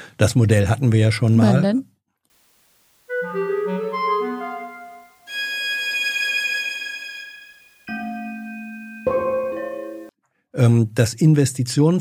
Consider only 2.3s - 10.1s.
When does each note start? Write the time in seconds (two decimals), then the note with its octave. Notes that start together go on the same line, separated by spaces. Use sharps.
3.09 B4
3.23 F3
3.34 G4
3.48 G#4
3.66 F#3
3.78 A4
3.93 C6
4.08 G#4
4.21 B3
4.40 F5
5.30 G#6 D#7
7.87 A3 G6 D#7
9.07 C5 C#6
9.52 E4 C#5